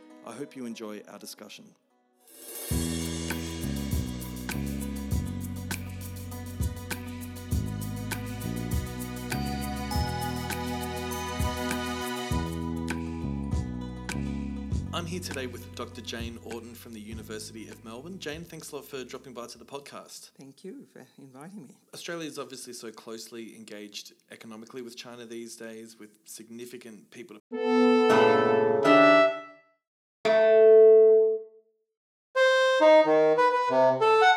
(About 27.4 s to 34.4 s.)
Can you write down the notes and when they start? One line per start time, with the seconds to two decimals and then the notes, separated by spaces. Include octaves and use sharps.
27.53 B3 A4
28.10 G2 A#2 C#3 A3
28.85 D#3 D4 G4 E5
30.25 A3
32.36 C5
32.81 D#4
33.06 D#3
33.38 B4
33.52 B4
33.70 C3
34.01 A4
34.22 F#5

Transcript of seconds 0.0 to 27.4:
I hope you enjoy our discussion. I'm here today with Dr. Jane Orton from the University of Melbourne. Jane, thanks a lot for dropping by to the podcast. Thank you for inviting me. Australia is obviously so closely engaged economically with China these days, with significant people to